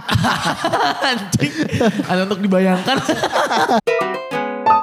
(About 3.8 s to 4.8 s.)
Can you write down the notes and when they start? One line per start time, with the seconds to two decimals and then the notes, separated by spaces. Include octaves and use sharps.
3.87 A#4 B4 E5
4.01 G3 C4 F#4
4.14 C5
4.31 G#3 B3 C#4
4.66 A5 D#6